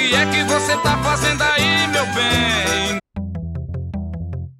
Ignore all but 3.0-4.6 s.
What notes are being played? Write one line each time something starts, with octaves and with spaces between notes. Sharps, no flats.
F2 G3
E3
E2
C3
F2
C3
E2 G3
E3
F2
C3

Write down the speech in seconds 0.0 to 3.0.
O que é que você tá fazendo aí, meu bem?